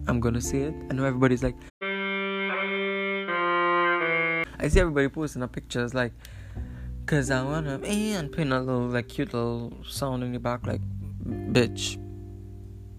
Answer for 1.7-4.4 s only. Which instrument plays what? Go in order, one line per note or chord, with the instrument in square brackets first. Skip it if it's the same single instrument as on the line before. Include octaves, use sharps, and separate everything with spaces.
[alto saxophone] G3
F#3
G3
F3
E3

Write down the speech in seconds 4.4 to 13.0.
I see everybody posting a pictures like, cause I wanna and putting a little like cute little sound in the back like, bitch.